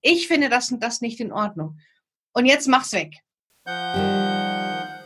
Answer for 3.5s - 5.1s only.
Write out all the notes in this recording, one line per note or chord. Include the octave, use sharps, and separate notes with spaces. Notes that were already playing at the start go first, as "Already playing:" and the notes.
F3 F#5 G6
D#3 G3 G4